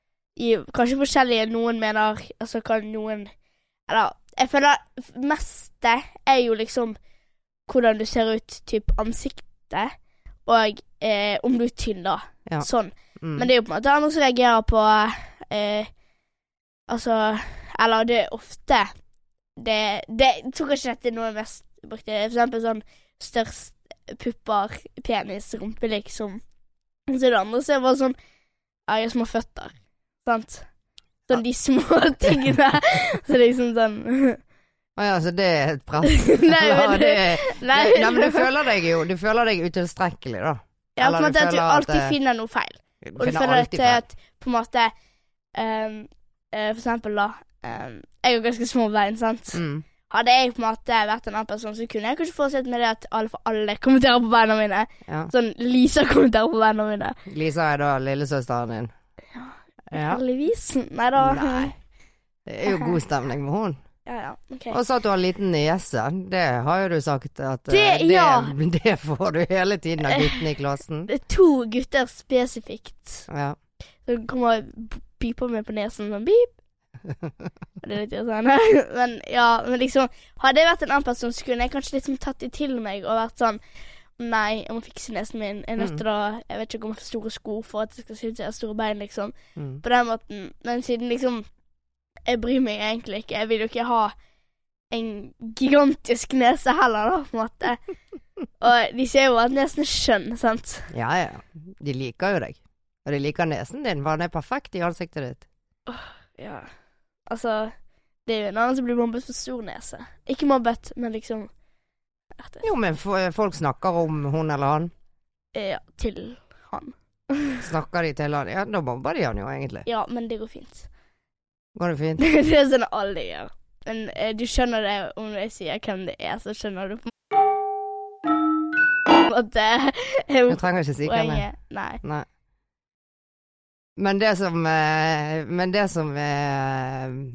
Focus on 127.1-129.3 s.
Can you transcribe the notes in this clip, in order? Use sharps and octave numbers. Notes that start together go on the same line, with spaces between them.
G#4 G5
D#4 F5 E6
F#6 E7
C#4 E4 A#5